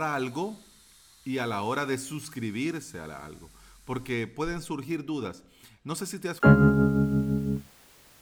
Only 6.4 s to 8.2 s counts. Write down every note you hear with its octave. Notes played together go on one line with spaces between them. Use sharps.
D2 C#3 G#3 C#4 G#4 F6